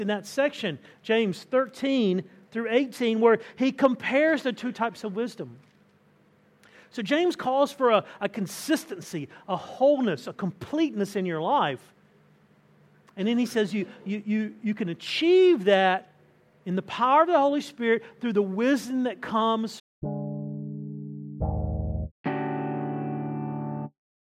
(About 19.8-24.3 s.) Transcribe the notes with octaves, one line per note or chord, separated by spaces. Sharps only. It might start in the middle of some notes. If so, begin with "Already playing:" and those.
D3 G#3
A#1 D#2 G#2
A2 D3 C#4 D4 F#4 G4